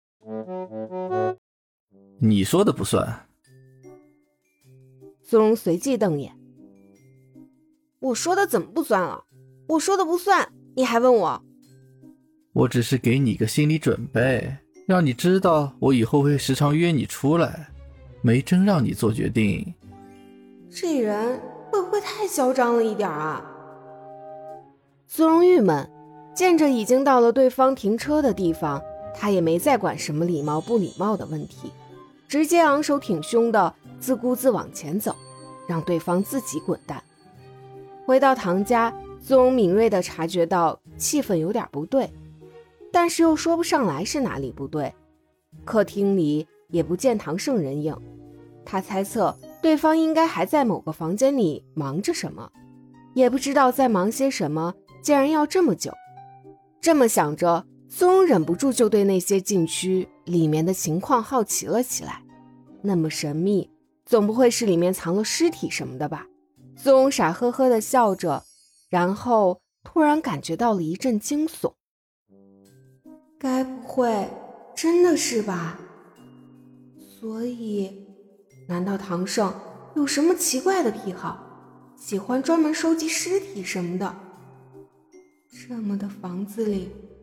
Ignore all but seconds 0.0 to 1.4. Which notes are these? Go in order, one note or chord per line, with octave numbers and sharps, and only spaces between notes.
A2
F#3
A2
F#3
A2 F#4